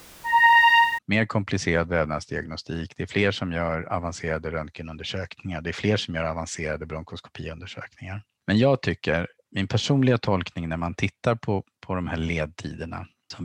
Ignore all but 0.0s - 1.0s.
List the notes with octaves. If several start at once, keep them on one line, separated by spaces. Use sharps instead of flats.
A#5